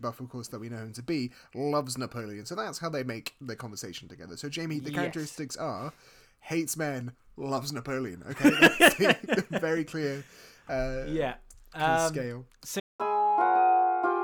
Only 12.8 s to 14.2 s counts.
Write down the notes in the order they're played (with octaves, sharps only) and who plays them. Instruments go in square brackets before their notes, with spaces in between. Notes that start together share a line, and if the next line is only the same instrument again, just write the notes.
[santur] G#3 G#5 B5 E6
F4 A#4 C#5 F#5
D#6
F4 G4 G5 G#5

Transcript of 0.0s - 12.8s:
buff, of course, that we know him to be, loves Napoleon. So that's how they make their conversation together. So, Jamie, the Yes. characteristics are hates men, loves Napoleon. Okay, very clear uh, Yeah. Um, scale. So